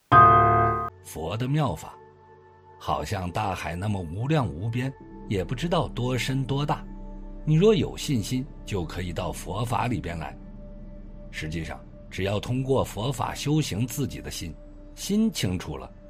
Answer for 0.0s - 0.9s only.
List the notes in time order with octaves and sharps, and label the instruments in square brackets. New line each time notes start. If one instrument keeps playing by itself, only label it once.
[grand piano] D1 G6 [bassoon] F4 [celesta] C6 D#6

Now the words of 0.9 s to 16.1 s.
佛的妙法，好像大海那么无量无边，也不知道多深多大。你若有信心，就可以到佛法里边来。实际上，只要通过佛法修行自己的心，心清楚了。